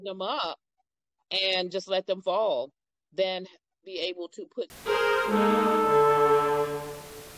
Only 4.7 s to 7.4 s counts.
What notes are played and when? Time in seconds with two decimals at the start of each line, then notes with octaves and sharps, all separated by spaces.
4.87 G#4 A#4 C5
5.29 G#3 A#3 D#4 A4
5.86 D3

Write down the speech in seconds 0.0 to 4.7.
them up and just let them fall than be able to put